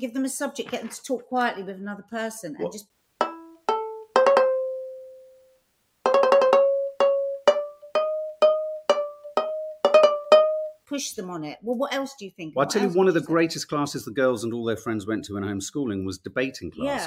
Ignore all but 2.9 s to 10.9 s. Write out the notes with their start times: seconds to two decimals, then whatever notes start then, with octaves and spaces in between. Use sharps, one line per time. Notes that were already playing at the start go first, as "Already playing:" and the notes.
3.21 E4
3.69 A4
4.16 C5
4.26 C#5
4.37 C5
6.06 C5
6.14 C#5
6.23 C5
6.32 C#5
6.41 C5
6.53 C#5
7.00 C#5
7.47 D5
7.95 D#5
8.42 D#5
8.89 D5
9.37 D#5
9.85 D5
9.94 D#5
10.03 D5
10.32 D#5